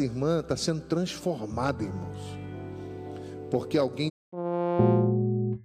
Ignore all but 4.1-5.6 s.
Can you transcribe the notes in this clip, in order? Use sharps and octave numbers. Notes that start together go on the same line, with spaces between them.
F3
A#2 G#3 F#4